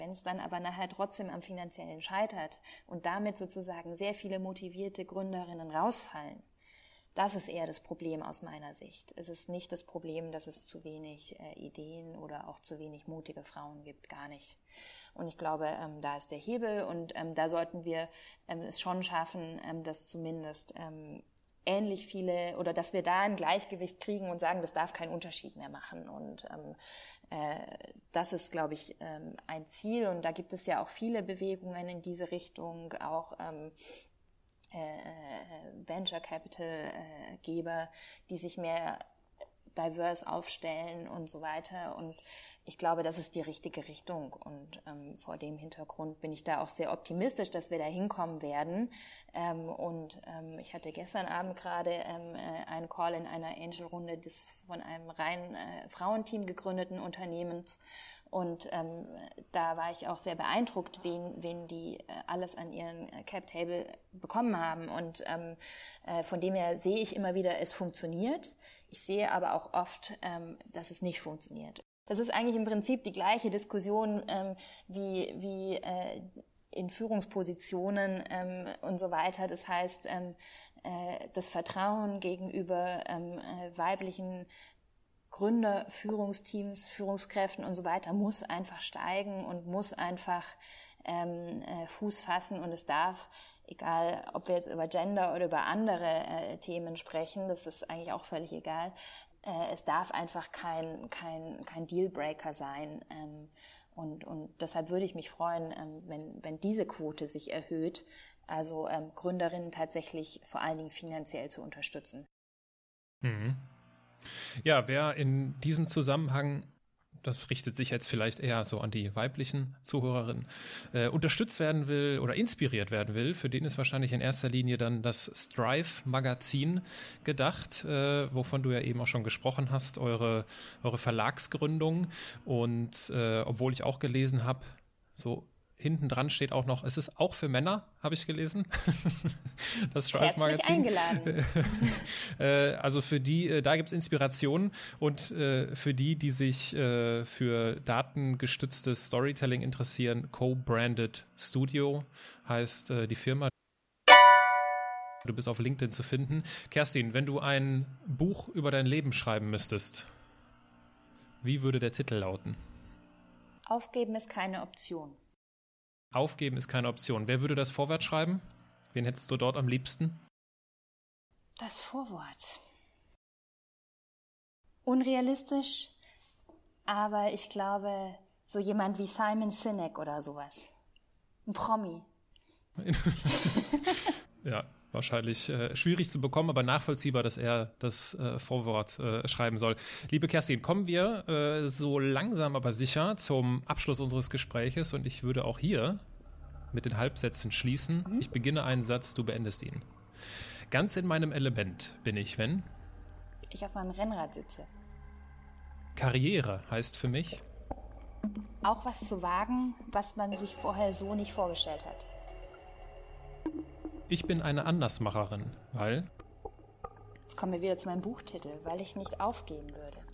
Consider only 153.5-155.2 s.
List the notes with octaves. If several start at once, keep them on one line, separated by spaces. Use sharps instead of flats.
D5 F#5 B5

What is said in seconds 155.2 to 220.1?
Du bist auf LinkedIn zu finden. Kerstin, wenn du ein Buch über dein Leben schreiben müsstest, wie würde der Titel lauten? Aufgeben ist keine Option. Aufgeben ist keine Option. Wer würde das Vorwort schreiben? Wen hättest du dort am liebsten? Das Vorwort. Unrealistisch, aber ich glaube, so jemand wie Simon Sinek oder sowas. Ein Promi. ja, wahrscheinlich äh, schwierig zu bekommen, aber nachvollziehbar, dass er das äh, Vorwort äh, schreiben soll. Liebe Kerstin, kommen wir äh, so langsam aber sicher zum Abschluss unseres Gespräches und ich würde auch hier mit den Halbsätzen schließen. Mhm. Ich beginne einen Satz, du beendest ihn. Ganz in meinem Element bin ich, wenn ich auf meinem Rennrad sitze. Karriere heißt für mich auch was zu wagen, was man sich vorher so nicht vorgestellt hat. Ich bin eine Andersmacherin, weil. Jetzt kommen wir wieder zu meinem Buchtitel, weil ich nicht aufgeben würde,